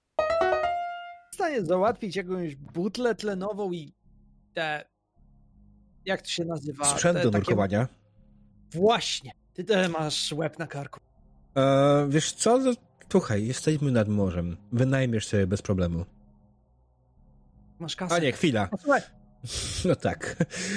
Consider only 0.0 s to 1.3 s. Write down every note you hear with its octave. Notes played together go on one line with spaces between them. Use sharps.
D#5
E5
F#4
D#5
F5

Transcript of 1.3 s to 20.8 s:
stanie załatwić jakąś butlę tlenową i te. Jak to się nazywa? Sprzęt te, do takie- nurkowania. Właśnie. Ty też masz łeb na karku. E, wiesz co? No, Słuchaj, jesteśmy nad morzem. Wynajmiesz sobie bez problemu. Masz kasę. A nie, chwila. O, Słuchaj, No tak.